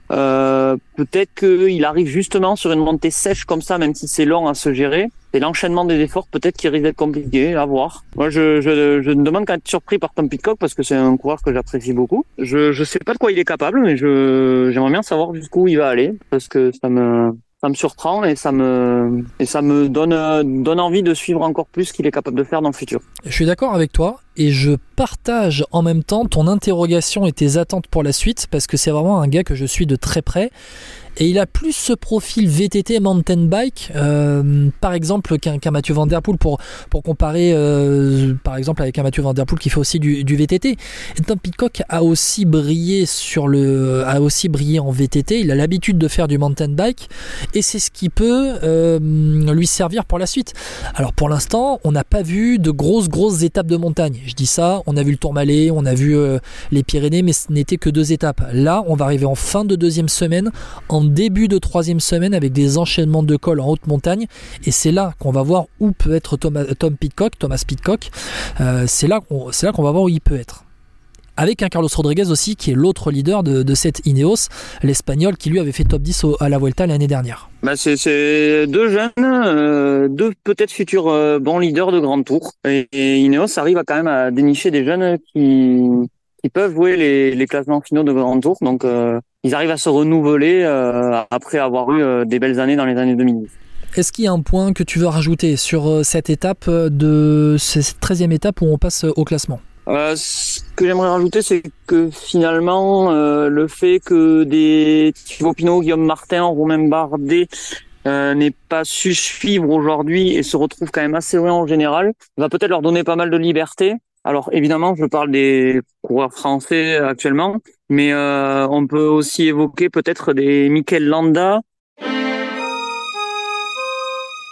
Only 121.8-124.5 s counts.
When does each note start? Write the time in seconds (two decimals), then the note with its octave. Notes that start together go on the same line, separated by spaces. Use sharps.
122.00 A3 C4 D4
122.59 A#4 D#6
123.14 G#4
123.77 C5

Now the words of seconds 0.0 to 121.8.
Euh, peut-être qu'il arrive justement sur une montée sèche comme ça, même si c'est long à se gérer. Et l'enchaînement des efforts, peut-être qu'il risque d'être compliqué à voir. Moi, je, je, je me demande qu'à être surpris par Tom Pitcock parce que c'est un coureur que j'apprécie beaucoup. Je je sais pas de quoi il est capable, mais j'aimerais bien savoir jusqu'où il va aller parce que ça me ça me surprend et ça me et ça me donne donne envie de suivre encore plus ce qu'il est capable de faire dans le futur. Je suis d'accord avec toi et je partage en même temps ton interrogation et tes attentes pour la suite parce que c'est vraiment un gars que je suis de très près. Et il a plus ce profil VTT mountain bike euh, par exemple qu'un Mathieu Van Der Poel pour, pour comparer euh, par exemple avec un Mathieu Van Der Poel qui fait aussi du, VTT et Tom Pitcock a aussi brillé sur le a aussi brillé en VTT il a l'habitude de faire du mountain bike et c'est ce qui peut euh, lui servir pour la suite. Alors pour l'instant on n'a pas vu de grosses grosses étapes de montagne je dis ça, on a vu le Tourmalet, on a vu euh, les Pyrénées, mais ce n'était que deux étapes. Là, on va arriver en fin de deuxième semaine, en début de troisième semaine, avec des enchaînements de cols en haute montagne. Et c'est là qu'on va voir où peut être Thomas, Tom Pitcock, Thomas Pitcock. Euh, c'est là qu'on va voir où il peut être avec un Carlos Rodriguez aussi qui est l'autre leader de, cette Ineos, l'Espagnol qui lui avait fait top 10 à la Vuelta l'année dernière. Bah c'est deux jeunes, euh, deux peut-être futurs euh, bons leaders de Grand Tour. Et, Ineos arrive à quand même à dénicher des jeunes qui, qui peuvent jouer les, les classements finaux de Grand Tour. Donc euh, ils arrivent à se renouveler après avoir eu des belles années dans les années 2010. Est-ce qu'il y a un point que tu veux rajouter sur cette étape de cette 13e étape où on passe au classement? Euh, ce que j'aimerais rajouter, c'est que finalement, euh, le fait que des Thibaut Pinot, Guillaume Martin, Romain Bardet euh, n'aient pas su suivre aujourd'hui et se retrouvent quand même assez loin en général, va peut-être leur donner pas mal de liberté. Alors évidemment, je parle des coureurs français actuellement, mais euh, on peut aussi évoquer peut-être des Mikel Landa,